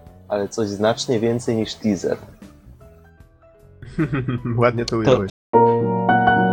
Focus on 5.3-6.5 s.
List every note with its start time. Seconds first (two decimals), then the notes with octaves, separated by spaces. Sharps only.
5.53 A#2 A#4 A#5
5.81 F#3
6.09 A#2 F#5 F#6
6.27 F#5 F#6
6.36 F#3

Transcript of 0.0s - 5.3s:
ale coś znacznie więcej niż teaser. Ładnie to ująłeś.